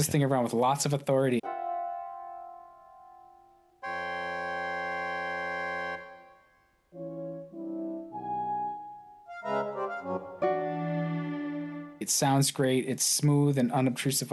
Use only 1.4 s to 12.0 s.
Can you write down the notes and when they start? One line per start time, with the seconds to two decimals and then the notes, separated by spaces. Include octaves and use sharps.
1.43 F4 E5 F#5 G5
3.83 F2 C#5 G5 C6
6.94 E3 C#4 F4 C#5
7.52 G3 C4 D4 E4
8.12 B1 D#3 G4 F#5 G#5
9.29 F5
9.44 C#3 G#3 B4 E5 F5 A#5
9.61 G#3
9.75 G4 C5 D5
9.88 F5
10.02 G2 F#3 C#4
10.42 E3 D4 F#4 D5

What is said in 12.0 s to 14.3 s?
It sounds great. It's smooth and unobtrusive.